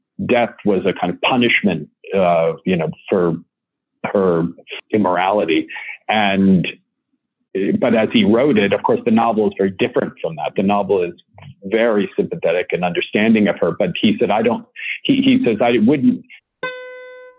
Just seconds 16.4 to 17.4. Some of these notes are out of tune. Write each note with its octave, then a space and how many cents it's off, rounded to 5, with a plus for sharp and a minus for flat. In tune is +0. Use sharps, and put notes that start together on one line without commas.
B4 +40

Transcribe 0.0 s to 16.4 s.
death was a kind of punishment, uh, you know, for her immorality. And, but as he wrote it, of course, the novel is very different from that. The novel is very sympathetic and understanding of her. But he said, I don't, he, he says, I wouldn't